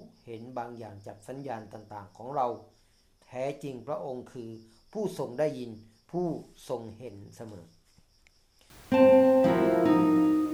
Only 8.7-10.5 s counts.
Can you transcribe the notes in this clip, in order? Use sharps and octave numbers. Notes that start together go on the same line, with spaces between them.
C4 A5
F3 E4 F#4 A#4
D#4